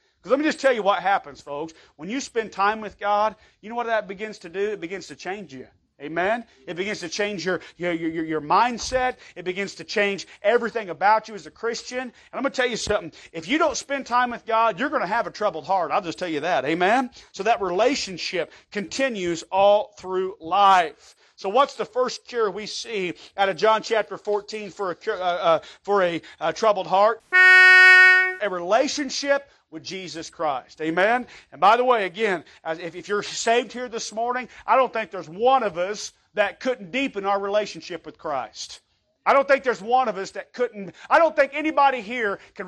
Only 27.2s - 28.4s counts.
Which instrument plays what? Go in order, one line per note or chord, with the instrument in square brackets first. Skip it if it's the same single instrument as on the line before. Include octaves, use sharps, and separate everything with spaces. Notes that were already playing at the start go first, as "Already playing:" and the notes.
[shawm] F#4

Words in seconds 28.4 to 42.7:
A relationship with Jesus Christ. Amen? And by the way, again, if, if you're saved here this morning, I don't think there's one of us that couldn't deepen our relationship with Christ. I don't think there's one of us that couldn't, I don't think anybody here can